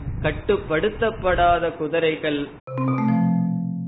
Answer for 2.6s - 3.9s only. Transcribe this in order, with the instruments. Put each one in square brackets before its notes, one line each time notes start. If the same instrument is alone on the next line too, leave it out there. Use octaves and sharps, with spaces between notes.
[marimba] C3
C4
B2
A3
F3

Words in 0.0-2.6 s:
கட்டுப்படுத்தப்படாத குதிரைகள்